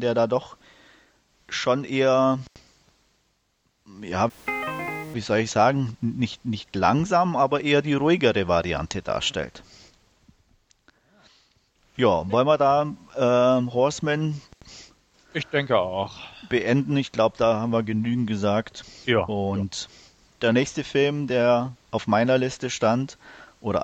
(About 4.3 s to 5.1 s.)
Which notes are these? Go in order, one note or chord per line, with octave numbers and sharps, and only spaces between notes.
C4 G#4
D#5
D#3 C5
F4
D#3 G#4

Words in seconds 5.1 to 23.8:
wie soll ich sagen, nicht, nicht langsam, aber eher die ruhigere Variante darstellt. Ja, wollen wir da äh, Horseman? Ich denke auch. Beenden. Ich glaube, da haben wir genügend gesagt. Ja. Und ja. der nächste Film, der auf meiner Liste stand, oder